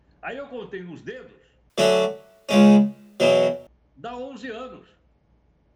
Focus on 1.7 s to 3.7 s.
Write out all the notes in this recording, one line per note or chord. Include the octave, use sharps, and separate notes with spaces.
D3 F#3 A3 C#4 F#4
C#2 C#3 G#3 C#4
E2 B2 F#3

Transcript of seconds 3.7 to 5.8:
dá 11 anos.